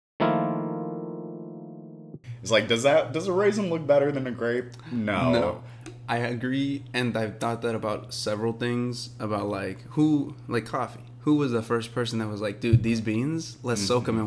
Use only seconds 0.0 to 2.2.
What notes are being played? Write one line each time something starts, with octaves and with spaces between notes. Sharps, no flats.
D#3 F3 A3 A#3 E4 F4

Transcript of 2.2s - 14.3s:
It's like, does that does a raisin look better than a grape? No. No, I agree, and I've thought that about several things about like who like coffee. Who was the first person that was like, dude, these beans, let's soak them in